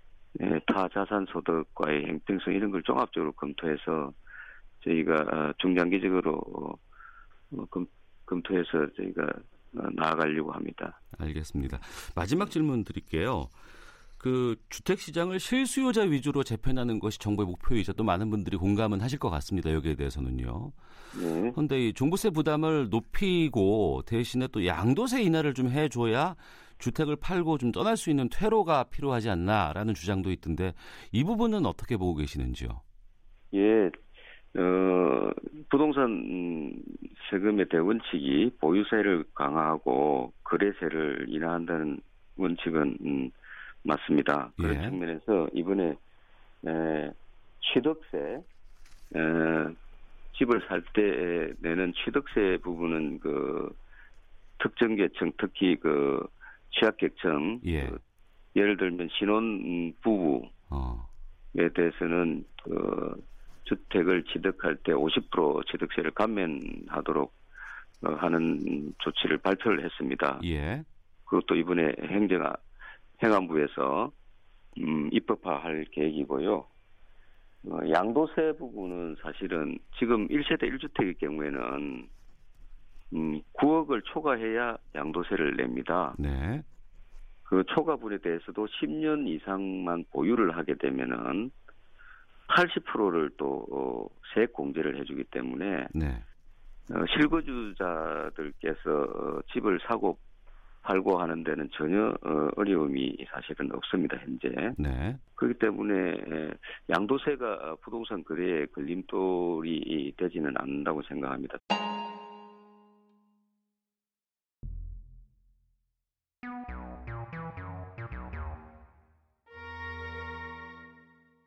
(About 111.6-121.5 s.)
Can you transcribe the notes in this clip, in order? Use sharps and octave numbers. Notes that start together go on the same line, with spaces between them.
G#3 A#5
E1
B3
B1
A#2
E3
F#2
A#2
B1
D#2
E2 A#4 C#6 A#6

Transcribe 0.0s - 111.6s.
예, 타 자산 소득과의 행평성 이런 걸 종합적으로 검토해서 저희가 어, 중장기적으로 어, 검, 검토해서 저희가 어, 나아가려고 합니다. 알겠습니다. 마지막 질문 드릴게요. 그 주택 시장을 실수요자 위주로 재편하는 것이 정부의 목표이자 또 많은 분들이 공감은 하실 것 같습니다. 여기에 대해서는요. 네. 그런데 이 종부세 부담을 높이고 대신에 또 양도세 인하를 좀 해줘야 주택을 팔고 좀 떠날 수 있는 퇴로가 필요하지 않나라는 주장도 있던데 이 부분은 어떻게 보고 계시는지요? 예, 어, 부동산 음, 세금의 대원칙이 보유세를 강화하고 거래세를 인하한다는 원칙은 음, 맞습니다. 그런 예. 측면에서 이번에 에, 취득세 에, 집을 살 때 내는 취득세 부분은 그 특정 계층 특히 그 취약 계층 예. 그 예를 들면 신혼 부부에 어. 대해서는 그 주택을 취득할 때 50% 취득세를 감면하도록 어, 하는 조치를 발표를 했습니다. 예. 그것도 이번에 행정 행안부에서 음, 입법화할 계획이고요. 어, 양도세 부분은 사실은 지금 1세대 1주택의 경우에는 음, 9억을 초과해야 양도세를 냅니다. 네. 그 초과분에 대해서도 10년 이상만 보유를 하게 되면은 80%를 또 어, 세액 공제를 해주기 때문에 네. 어, 실거주자들께서 어, 집을 사고 팔고 하는 데는 전혀 어, 어려움이 사실은 없습니다 현재 네. 그렇기 때문에 에, 양도세가 부동산 거래에 걸림돌이 되지는 않는다고 생각합니다.